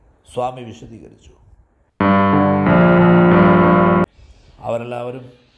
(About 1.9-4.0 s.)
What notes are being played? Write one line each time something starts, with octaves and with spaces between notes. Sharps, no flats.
G2
D3
A#1
A#1
G2
G2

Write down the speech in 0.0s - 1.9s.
സ്വാമി വിശദീകരിച്ചു.